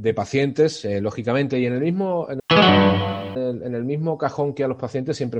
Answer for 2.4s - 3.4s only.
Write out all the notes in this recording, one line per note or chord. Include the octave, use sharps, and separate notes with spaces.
E3
G#3
F#3
G2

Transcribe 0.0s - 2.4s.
de pacientes, eh, lógicamente, y en el, mismo, en,